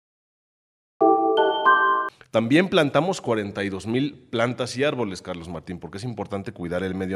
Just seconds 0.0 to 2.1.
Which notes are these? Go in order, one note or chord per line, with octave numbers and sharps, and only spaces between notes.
E4 G4 A4 E5 G5 D6
G4 D#5 F#5 A5 F#6 G7
C6 D6 G6